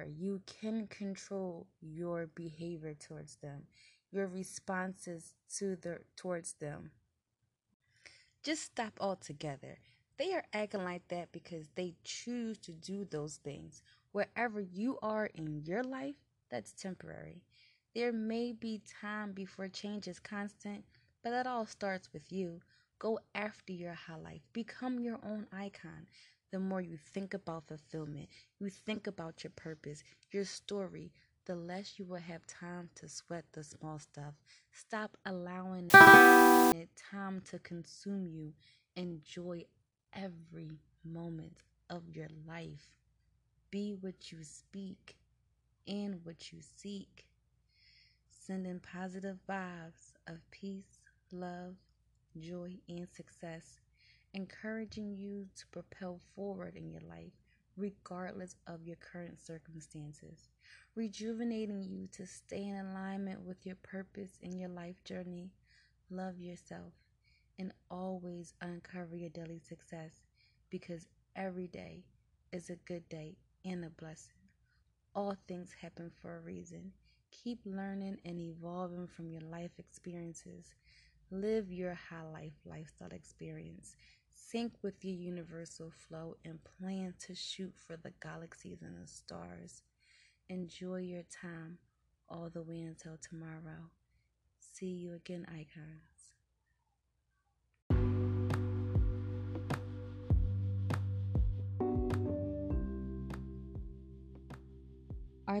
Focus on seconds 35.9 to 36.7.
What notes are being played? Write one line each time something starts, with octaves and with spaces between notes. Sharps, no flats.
G4
E4
G4
B3